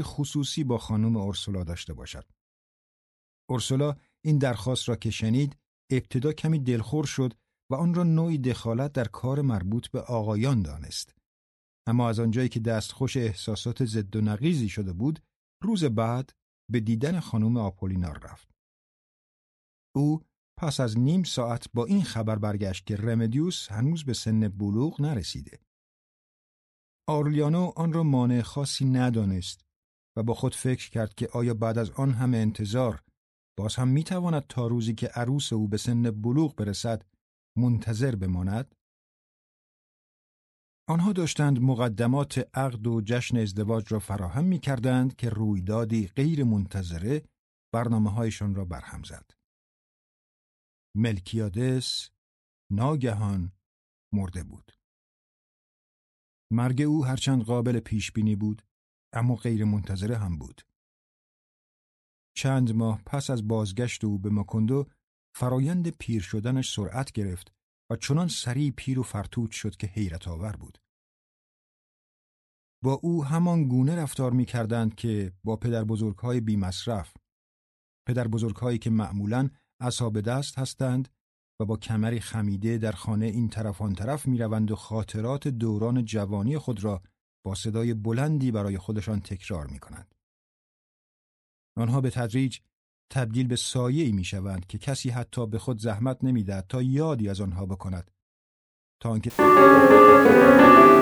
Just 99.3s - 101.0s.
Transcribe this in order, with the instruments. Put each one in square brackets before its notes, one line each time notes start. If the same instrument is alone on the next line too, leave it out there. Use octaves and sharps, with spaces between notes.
[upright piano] D4 [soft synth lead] F#4
[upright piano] C#4 [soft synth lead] G4
[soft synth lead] A4
[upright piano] C4 [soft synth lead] G#4
[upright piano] D4 [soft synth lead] G#4
[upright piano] C#4 [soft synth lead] G#4
[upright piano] B3
[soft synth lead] G4
[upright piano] C4
C#4
[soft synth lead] F#4
[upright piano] D4
[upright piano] E4 [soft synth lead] G4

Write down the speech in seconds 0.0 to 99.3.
خصوصی با خانم اورسولا داشته باشد. اورسولا این درخواست را که شنید ابتدا کمی دلخور شد و آن را نوعی دخالت در کار مربوط به آقایان دانست. اما از آنجایی که دستخوش احساسات ضد و نقیزی شده بود، روز بعد به دیدن خانم آپولینار رفت. او پس از نیم ساعت با این خبر برگشت که رمدیوس هنوز به سن بلوغ نرسیده. آرلیانو آن را مانع خاصی ندانست و با خود فکر کرد که آیا بعد از آن همه انتظار باز هم می‌تواند تا روزی که عروس او به سن بلوغ برسد منتظر بماند؟ آنها داشتند مقدمات عقد و جشن ازدواج را فراهم می کردند که رویدادی غیر منتظره برنامه هایشان را برهم زد. ملکیادس ناگهان مرده بود. مرگ او هرچند قابل پیش بینی بود اما غیر منتظره هم بود. چند ماه پس از بازگشت او به ماکندو فرایند پیر شدنش سرعت گرفت و چنان سریع پیر و فرتوت شد که حیرت آور بود. با او همان گونه رفتار می کردند که با پدر بزرگهای بی مصرف، پدر بزرگهایی که معمولاً اصاب دست هستند و با کمری خمیده در خانه این طرف آن طرف می روند و خاطرات دوران جوانی خود را با صدای بلندی برای خودشان تکرار می کنند. آنها به تدریج تبدیل به سایه می شوند که کسی حتی به خود زحمت نمی‌دهد تا یادی از آنها بکند. تا آنکه